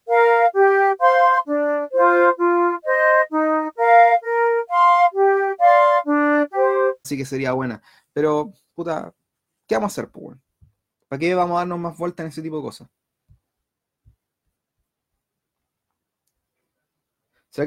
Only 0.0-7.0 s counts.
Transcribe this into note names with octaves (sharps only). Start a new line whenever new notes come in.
A#4 F5
G4
C5 F5 C6
D4
F4 C5
F4
C5 D#5
D#4
A#4 F5
A#4
F5 C6
G4
D5 F5 C6
D4
G4 C5